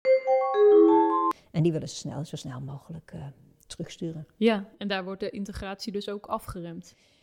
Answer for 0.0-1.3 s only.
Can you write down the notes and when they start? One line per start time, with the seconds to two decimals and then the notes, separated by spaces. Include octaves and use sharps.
0.05 C5
0.27 G5
0.41 C#6
0.54 G#4
0.72 E4
0.88 A5
1.10 C6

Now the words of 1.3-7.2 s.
En die willen ze snel, zo snel mogelijk uh, terugsturen. Ja, en daar wordt de integratie dus ook afgeremd.